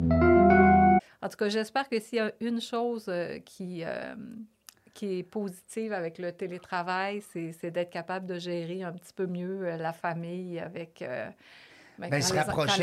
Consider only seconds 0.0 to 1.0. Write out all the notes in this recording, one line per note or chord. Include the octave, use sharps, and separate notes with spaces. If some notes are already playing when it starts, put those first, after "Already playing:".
Already playing: E2
E5
F4 F5
G3
F#4 F#5